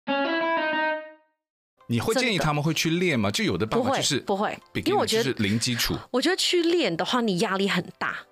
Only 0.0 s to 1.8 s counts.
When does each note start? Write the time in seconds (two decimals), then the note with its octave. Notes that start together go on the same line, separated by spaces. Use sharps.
0.08 C#4
0.25 E4
0.41 E4
0.57 D#4
0.73 D#4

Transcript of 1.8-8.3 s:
你会建议他们会去练吗？就有的爸爸就是不会，因为我觉得是零基础。我觉得去练的话，你压力很大。